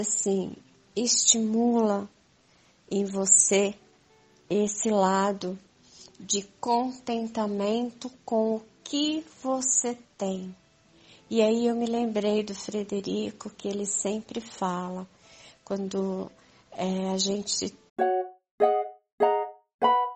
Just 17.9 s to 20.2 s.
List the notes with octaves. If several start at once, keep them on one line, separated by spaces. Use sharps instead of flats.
F#4 C#5 F#5
G#4 D#5 F#5
G#4 D#5 F#5 A#5
B4 F#5 B5